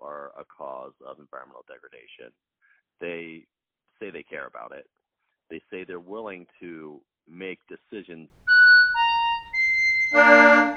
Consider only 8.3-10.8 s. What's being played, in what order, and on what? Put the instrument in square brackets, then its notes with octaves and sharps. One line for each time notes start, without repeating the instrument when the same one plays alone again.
[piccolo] F#6
A#5
C7
[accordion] A#3 D4